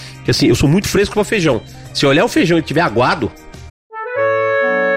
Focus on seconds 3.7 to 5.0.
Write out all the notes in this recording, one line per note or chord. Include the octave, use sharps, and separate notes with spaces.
A4
B4
A2 A4 C#5
F#3 B3 D4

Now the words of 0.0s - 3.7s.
Que assim, eu sou muito fresco pra feijão. Se eu olhar o feijão e tiver aguado,